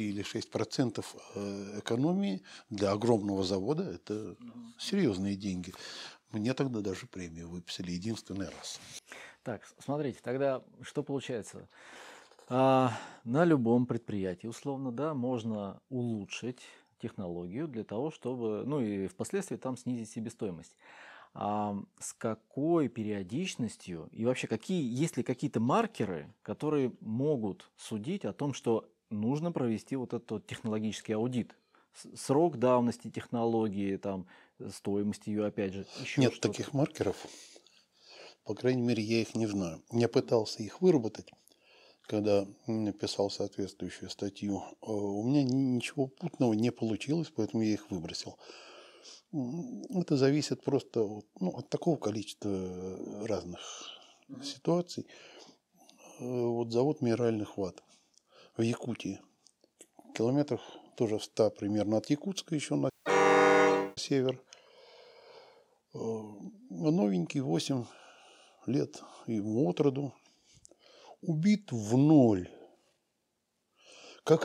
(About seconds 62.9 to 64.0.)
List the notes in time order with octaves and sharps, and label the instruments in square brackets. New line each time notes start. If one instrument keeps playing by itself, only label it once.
[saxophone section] D2 G2 D#3 D4 D#5